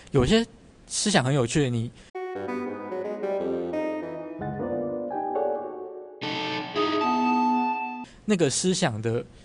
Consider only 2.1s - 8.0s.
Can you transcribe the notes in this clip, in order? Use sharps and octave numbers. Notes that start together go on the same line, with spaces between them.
F#4
G2
B3
G#2
F#3
G#3
G3
F2
D#4
E3
C#2 F#2 D3 G#3 F#5 A6
A#3 B3 D4 F4 C5 D5
D#4 G4 G5 G#5
G#4 A4 C#5 D5 F#5
F#4
D#4 A4
D#4 E4 G#4
B3 A5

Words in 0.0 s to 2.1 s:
有些思想很有趣的，你